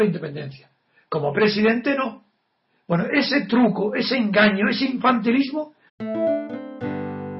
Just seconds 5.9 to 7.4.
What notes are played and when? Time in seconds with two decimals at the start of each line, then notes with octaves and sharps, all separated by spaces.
6.00 A3
6.15 E4
6.27 D4
6.49 B3
6.53 C4
6.81 G2 D3 G3 B3